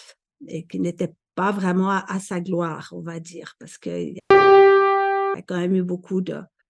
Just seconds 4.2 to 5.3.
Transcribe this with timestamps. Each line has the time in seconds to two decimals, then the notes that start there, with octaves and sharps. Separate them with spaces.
4.30 G4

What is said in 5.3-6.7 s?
a quand même eu beaucoup de...